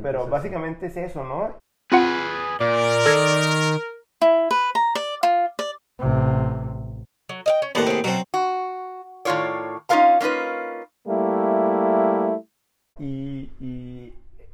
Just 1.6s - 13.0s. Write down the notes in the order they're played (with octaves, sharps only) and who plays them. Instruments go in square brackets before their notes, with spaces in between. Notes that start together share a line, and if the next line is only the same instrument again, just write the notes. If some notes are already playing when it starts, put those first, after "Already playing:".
[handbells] C4 F4 F#5 [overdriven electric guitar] G#4 B4
[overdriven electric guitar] A#2 [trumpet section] A#4 [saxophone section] D5
[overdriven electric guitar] D#3 [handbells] A4 G#6 A#6
[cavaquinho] E4
B4
A#5
D5
F4
D5
[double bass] A1 C3
[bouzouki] F#3
D#5 F5 G5
C#4
[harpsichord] D#2 A2 F#5 [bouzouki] B3 D4 C5
[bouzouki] C4 G#4
[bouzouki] B2 A5 [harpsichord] F#3 C4
[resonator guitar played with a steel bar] F#4
A2 D#3 E3 F4 C#5 D5
C#4 D#4 F4 A#4 F5 A#5
A#3 C#4 D#4 F4 B4
[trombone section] G3 A3 A#3 E4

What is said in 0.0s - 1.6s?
Pero básicamente es eso, ¿no?